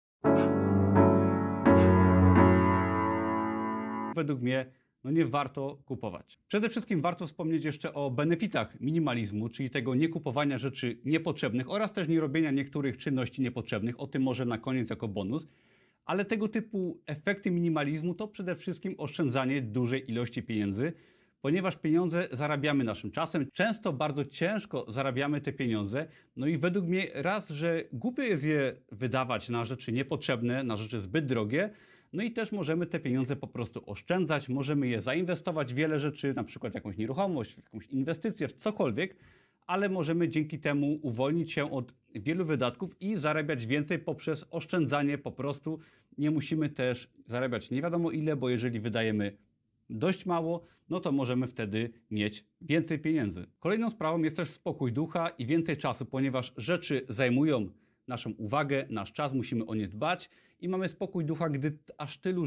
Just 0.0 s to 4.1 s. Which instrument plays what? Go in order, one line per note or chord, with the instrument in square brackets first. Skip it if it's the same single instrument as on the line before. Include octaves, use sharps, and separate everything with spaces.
[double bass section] G2 [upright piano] D3 F#3 A3 C#4 E4
[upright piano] D3 F#3 A3 C#4 E4
[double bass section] F#2 [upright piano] A2 F#3 C#4
[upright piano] A2 F#3 C#4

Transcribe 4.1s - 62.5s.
według mnie no nie warto kupować. Przede wszystkim warto wspomnieć jeszcze o benefitach minimalizmu, czyli tego niekupowania rzeczy niepotrzebnych oraz też nie robienia niektórych czynności niepotrzebnych. O tym może na koniec jako bonus. Ale tego typu efekty minimalizmu to przede wszystkim oszczędzanie dużej ilości pieniędzy, ponieważ pieniądze zarabiamy naszym czasem. Często bardzo ciężko zarabiamy te pieniądze. No i według mnie raz, że głupio jest je wydawać na rzeczy niepotrzebne, na rzeczy zbyt drogie, no i też możemy te pieniądze po prostu oszczędzać, możemy je zainwestować w wiele rzeczy, na przykład jakąś nieruchomość, w jakąś inwestycję, w cokolwiek, ale możemy dzięki temu uwolnić się od wielu wydatków i zarabiać więcej poprzez oszczędzanie po prostu. Nie musimy też zarabiać nie wiadomo ile, bo jeżeli wydajemy dość mało, no to możemy wtedy mieć więcej pieniędzy. Kolejną sprawą jest też spokój ducha i więcej czasu, ponieważ rzeczy zajmują naszą uwagę, nasz czas, musimy o nie dbać i mamy spokój ducha, gdy aż tylu